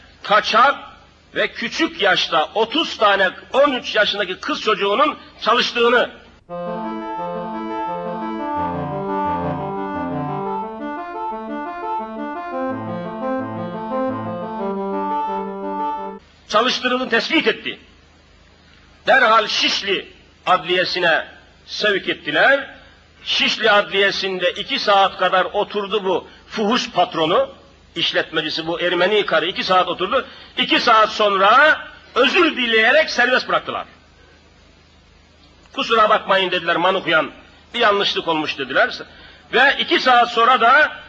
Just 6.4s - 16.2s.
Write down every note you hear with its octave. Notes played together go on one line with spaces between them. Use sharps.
F3
A3
E4
A4
F3
A3
E4
A4
F3
A3
E4
D4
F2
D3
G3
D4
F2
D3
G3
D4
F2
D3
G3
A4
A3
D4
F4
A4
A3
D4
F4
A4
A3
D4
F4
C4
A2
F3
A3
C4
A2
F3
A3
C4
A2
F3
A3
G3
G3
D4
A4
G3
G3
D4
A4
G3